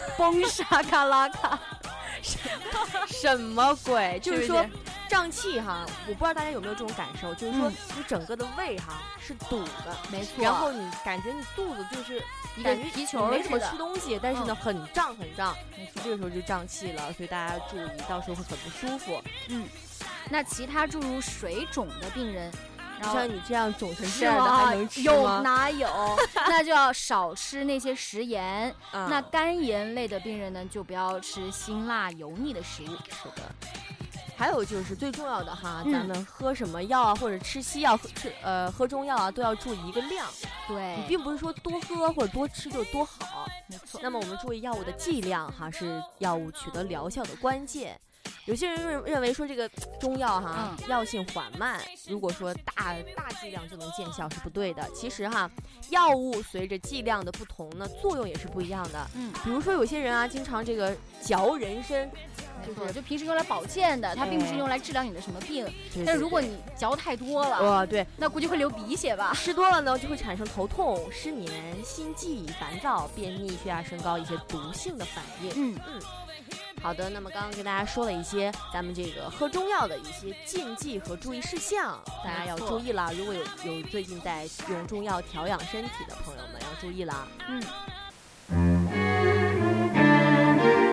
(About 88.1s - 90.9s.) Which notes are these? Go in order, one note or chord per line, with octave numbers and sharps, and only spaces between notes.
F2
G2 F#4 G#4
A2 F4
D3 G#3 D4 E4
A#3 D4 F4 G4 A#4